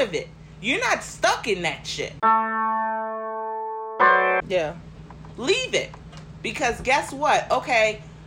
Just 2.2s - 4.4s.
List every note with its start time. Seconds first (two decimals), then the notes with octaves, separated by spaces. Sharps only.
2.23 A3
3.99 F#3 B4 C5 D5